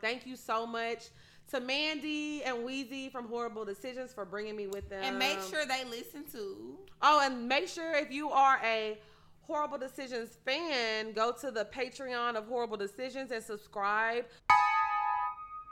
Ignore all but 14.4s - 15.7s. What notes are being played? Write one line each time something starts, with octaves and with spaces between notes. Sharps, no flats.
G#5 A5 B5 D#6 C#7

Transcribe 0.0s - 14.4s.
Thank you so much to Mandii and Weezy from Horrible Decisions for bringing me with them. And make sure they listen to. Oh, and make sure if you are a Horrible Decisions fan, go to the Patreon of Horrible Decisions and subscribe.